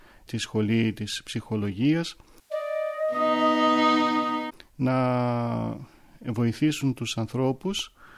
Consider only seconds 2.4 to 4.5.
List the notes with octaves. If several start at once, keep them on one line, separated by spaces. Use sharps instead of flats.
D5 D#5
B3 D#4 D#6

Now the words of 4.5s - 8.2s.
να βοηθήσουν τους ανθρώπους